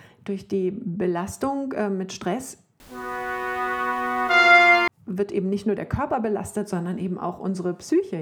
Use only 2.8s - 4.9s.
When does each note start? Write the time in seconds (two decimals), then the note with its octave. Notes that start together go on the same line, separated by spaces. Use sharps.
2.90 B3 F#4
4.30 A#3 F4 F5